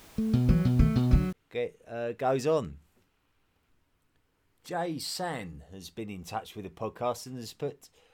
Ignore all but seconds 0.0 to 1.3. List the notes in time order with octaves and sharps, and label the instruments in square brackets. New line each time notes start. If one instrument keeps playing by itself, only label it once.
[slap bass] A3
B2
[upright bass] E3 [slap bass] F#3
[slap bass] B2
[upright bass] D#3 [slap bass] A3
[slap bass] B2
[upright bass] D3 [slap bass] F#3